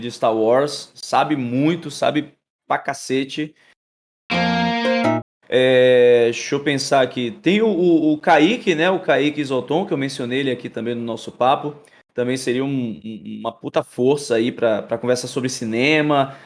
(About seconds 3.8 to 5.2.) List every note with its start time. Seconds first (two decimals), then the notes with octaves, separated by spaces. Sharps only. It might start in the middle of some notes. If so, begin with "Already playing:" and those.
4.31 F2 F3 A#3
4.85 C5
5.04 A#2 D#4 E5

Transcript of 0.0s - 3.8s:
de Star Wars, sabe muito, sabe pra cacete.